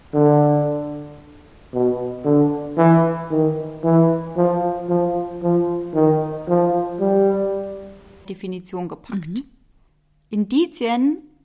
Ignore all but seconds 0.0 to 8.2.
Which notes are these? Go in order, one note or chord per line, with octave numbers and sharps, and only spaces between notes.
D3
B2
D3
E3
D#3
E3
F3
F3
F3
D#3
F3
G3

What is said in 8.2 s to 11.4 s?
Definition gepackt. Mhm. Indizien